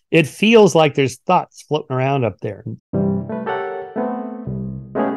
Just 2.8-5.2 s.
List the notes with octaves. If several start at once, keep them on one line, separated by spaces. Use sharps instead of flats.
G2 C3 E3 G3
A3 B4
G4 A4 A#4 C#5 F#5
A3 B3 C4
C2
G#3 A3 B3 C#4 G4 G#4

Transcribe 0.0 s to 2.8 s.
It feels like there's thoughts floating around up there